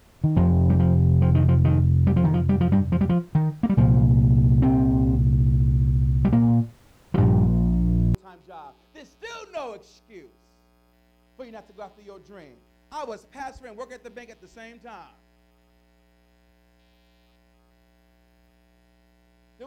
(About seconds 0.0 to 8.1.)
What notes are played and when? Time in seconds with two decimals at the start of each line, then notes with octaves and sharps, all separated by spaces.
0.24 D#3
0.36 F1 F2 C3 F3
0.70 G3
0.80 F3
1.22 F3
1.35 D#3
1.49 F3
1.65 D#3
2.07 G3
2.16 F3
2.24 D#3
2.34 F3
2.49 G3
2.61 F3
2.72 G2 G3
2.92 F3
3.01 G3
3.09 F3
3.35 D#3
3.63 A#3
3.70 G3
3.77 C2 A#2 F3
4.62 C3 C4
6.25 G3
6.33 A#2 A#3
7.14 F3
7.18 A#1 G2 A#2 G3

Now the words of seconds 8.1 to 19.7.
time job, there's still no excuse for you not to go after your dream. I was pastor and work at the bank at the same time. There